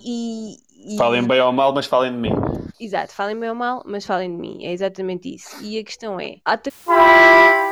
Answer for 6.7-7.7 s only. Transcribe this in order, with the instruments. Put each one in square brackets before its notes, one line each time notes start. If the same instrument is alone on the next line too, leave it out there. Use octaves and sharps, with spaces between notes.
[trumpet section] E4 F4 G4 B5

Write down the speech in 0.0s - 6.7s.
E, e- Falem bem ou mal, mas falem de mim. Exato, falem bem ou mal, mas falem de mim, é exatamente isso. E a questão é: há,